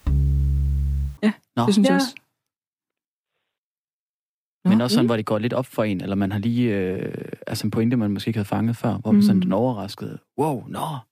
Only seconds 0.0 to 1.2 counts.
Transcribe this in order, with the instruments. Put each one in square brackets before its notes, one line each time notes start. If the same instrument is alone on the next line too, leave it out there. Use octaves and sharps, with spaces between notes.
[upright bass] C#2